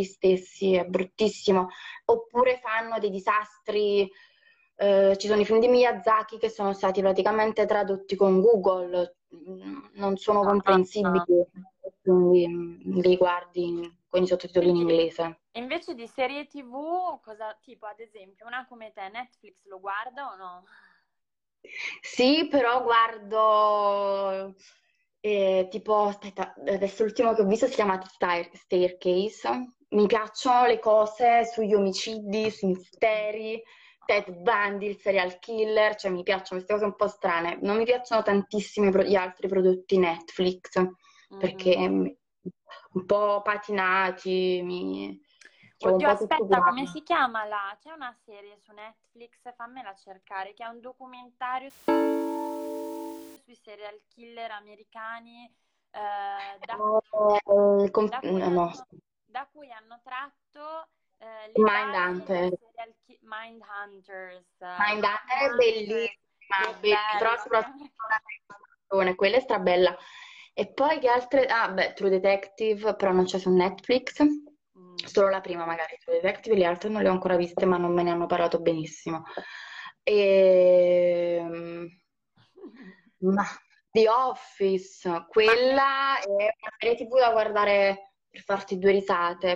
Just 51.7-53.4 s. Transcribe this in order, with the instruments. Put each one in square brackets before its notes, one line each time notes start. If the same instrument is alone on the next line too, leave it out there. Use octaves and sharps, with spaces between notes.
[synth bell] C#4 E4 A4 D5 A5 A#5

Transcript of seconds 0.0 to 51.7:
stessi, è bruttissimo. Oppure fanno dei disastri, eh, ci sono i film di Miyazaki che sono stati praticamente tradotti con Google, non sono Ah, comprensibili, quindi mm, li guardi con i sottotitoli in inglese. invece di serie TV, cosa, tipo ad esempio una come te, Netflix lo guarda o no? Sì, però guardo eh, tipo, aspetta, adesso l'ultimo che ho visto si chiama Stair- Staircase. Mi piacciono le cose sugli omicidi, sui misteri, Ted Bundy, il serial killer, cioè mi piacciono queste cose un po' strane. Non mi piacciono tantissimo i pro- gli altri prodotti Netflix perché Mhm. mm, un po' patinati, mi un Oddio, aspetta, come si chiama la? C'è una serie su Netflix, fammela cercare, che è un documentario